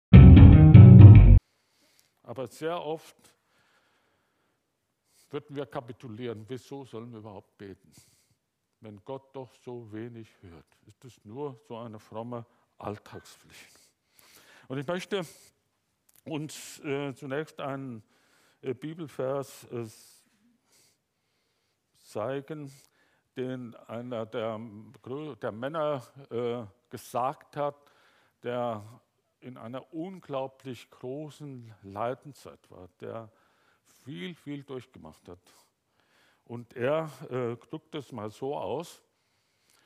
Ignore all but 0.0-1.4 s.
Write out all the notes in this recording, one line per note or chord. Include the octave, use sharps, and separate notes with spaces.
C2 F2 C3 F#3
E1 C2 G2 C#4
D#3
G2 B2 F#3
G2 A#2
F#1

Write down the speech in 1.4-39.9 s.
Aber sehr oft würden wir kapitulieren. Wieso sollen wir überhaupt beten? Wenn Gott doch so wenig hört, ist es nur so eine fromme Alltagspflicht. Und ich möchte uns äh, zunächst einen äh, Bibelvers äh, zeigen, den einer der, der Männer äh, gesagt hat, der in einer unglaublich großen Leidenzeit war, der viel, viel durchgemacht hat. Und er äh, drückt es mal so aus.